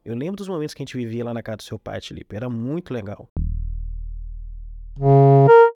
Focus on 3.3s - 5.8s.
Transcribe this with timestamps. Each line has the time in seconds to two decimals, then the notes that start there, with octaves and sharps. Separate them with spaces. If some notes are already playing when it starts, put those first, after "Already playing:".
3.37 D#1
4.99 C#3
5.48 A#4